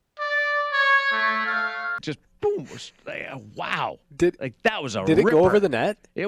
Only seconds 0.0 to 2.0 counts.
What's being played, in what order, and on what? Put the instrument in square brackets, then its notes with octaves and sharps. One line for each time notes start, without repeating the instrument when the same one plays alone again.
[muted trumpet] D5
C#5
A3
F5